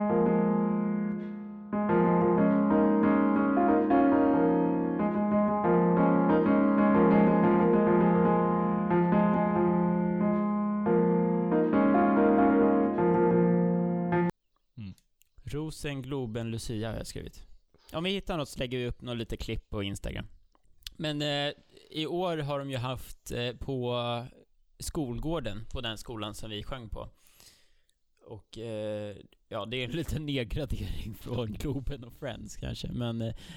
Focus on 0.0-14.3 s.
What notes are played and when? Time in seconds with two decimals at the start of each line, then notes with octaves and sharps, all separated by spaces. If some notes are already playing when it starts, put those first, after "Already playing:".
Already playing: G#3
0.09 F3 A#3
0.26 G#3
1.73 G#3
1.89 F3 A#3
2.05 G#3
2.21 F3 A#3
2.38 G#3 C#4
2.70 A#3 D#4
3.03 G#3 C#4
3.36 G#3 C#4
3.57 F4
3.68 A#3 D#4
3.90 C#4 F4
4.12 A#3 D#4
4.33 F3 A#3
4.99 G#3
5.15 G#3
5.31 G#3
5.48 G#3
5.64 F3 A#3
5.96 G#3 C#4
6.29 A#3 D#4
6.46 G#3 C#4
6.78 G#3 C#4
6.94 F3 A#3
7.11 G#3
7.27 G#3
7.43 F3
7.59 A#3
7.73 G#3
7.87 F3
8.01 G#3
8.14 A#3
8.25 G#3
8.90 F3
9.12 G#3
9.34 G#3
9.56 F3
10.21 G#3
10.86 F3 A#3
11.51 A#3 D#4
11.73 G#3 C#4
11.94 C#4 F4
12.16 A#3 D#4
12.38 C#4 F4
12.50 A#3
12.60 G#3
12.98 F3 A#3
13.14 F3 A#3
13.31 F3 A#3
14.12 F3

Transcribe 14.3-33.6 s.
Mm. Rosen, Globen, Lucia har jag skrivit. Om vi hittar något så lägger vi upp något lite klipp på Instagram. Men eh, i år har de ju haft eh, på skolgården, på den skolan som vi sjöng på. Och eh, ja, det är en liten nedgradering från Globen och Friends kanske, men, eh,